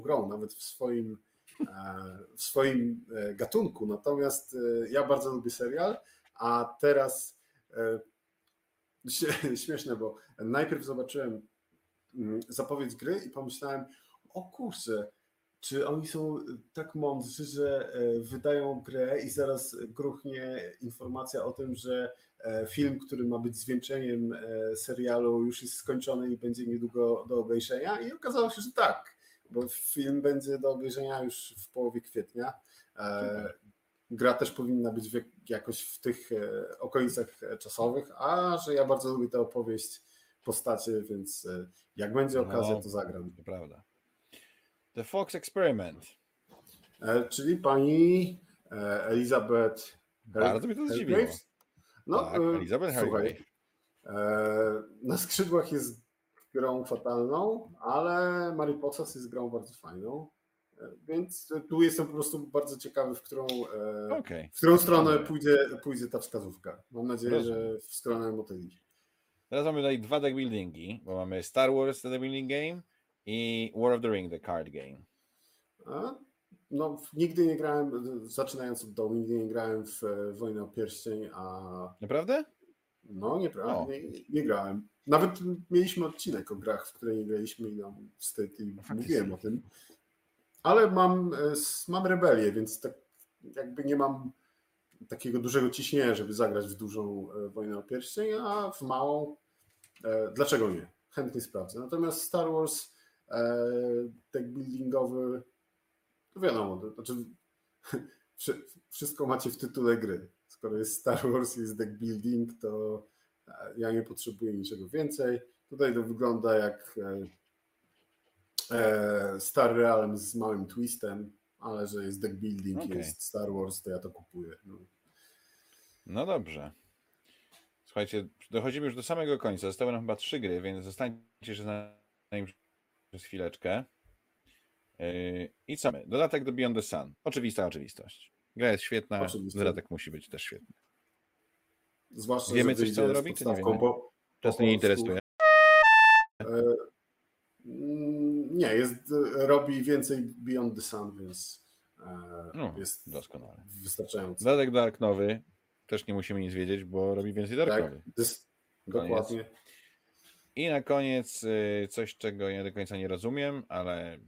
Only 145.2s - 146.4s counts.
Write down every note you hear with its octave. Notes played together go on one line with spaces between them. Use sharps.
D#5
A5